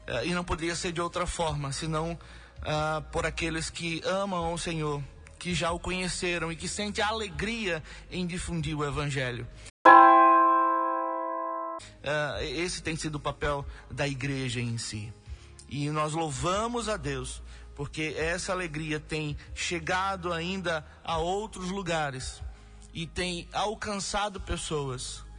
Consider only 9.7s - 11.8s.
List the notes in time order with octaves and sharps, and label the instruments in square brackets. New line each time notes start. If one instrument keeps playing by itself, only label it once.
[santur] E4 C5 G5 G#5